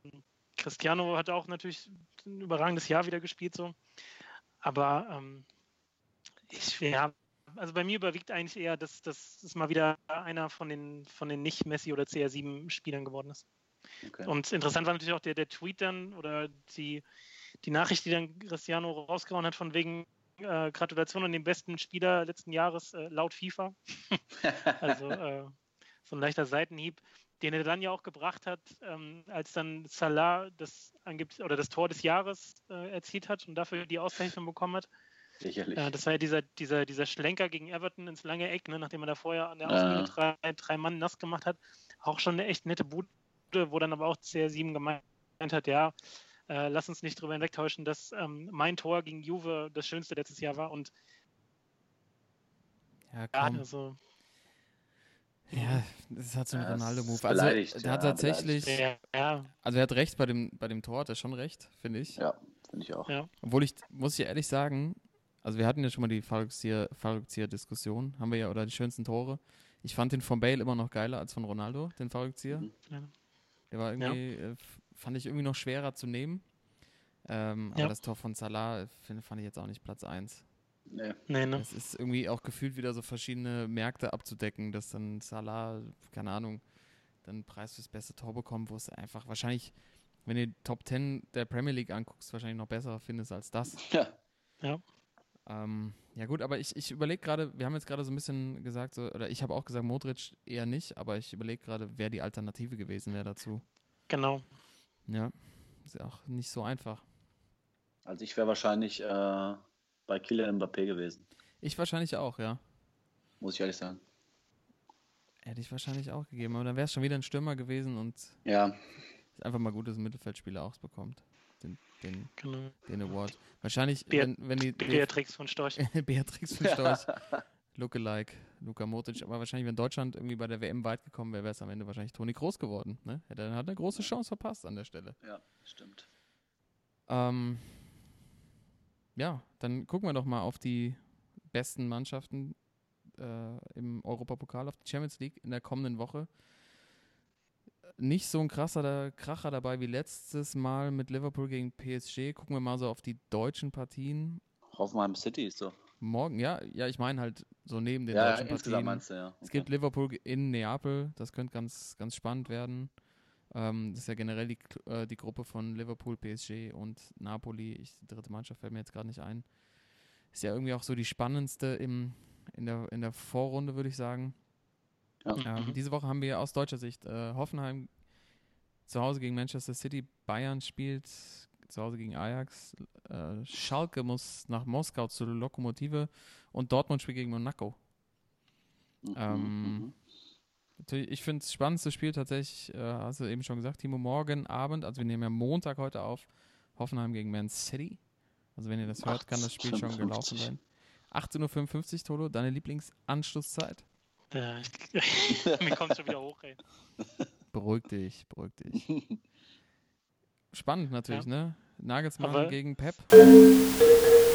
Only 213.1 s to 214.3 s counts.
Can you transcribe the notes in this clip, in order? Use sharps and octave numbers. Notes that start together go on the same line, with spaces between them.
G3 C4 A4
A#4
A#4